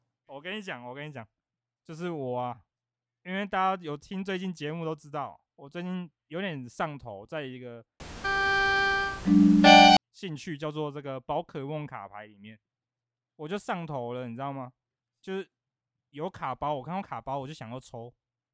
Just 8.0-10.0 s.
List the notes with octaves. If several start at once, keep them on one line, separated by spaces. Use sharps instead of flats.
G4
F#3 G#3 D4
D4 D#5 F#5 G5 A5